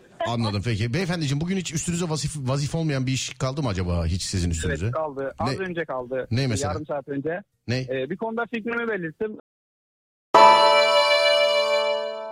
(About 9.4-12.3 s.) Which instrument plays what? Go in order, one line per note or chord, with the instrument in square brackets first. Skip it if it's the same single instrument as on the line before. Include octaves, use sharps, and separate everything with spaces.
[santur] A3 B5 E6 [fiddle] D5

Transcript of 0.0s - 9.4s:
Anladım peki. Beyefendiciğim bugün hiç üstünüze vazif, vazif olmayan bir iş kaldı mı acaba hiç sizin üstünüze? Evet kaldı. Az Ne- önce kaldı. Ne mesela? Yarım saat önce. Ne? Ee, bir konuda fikrimi belirttim.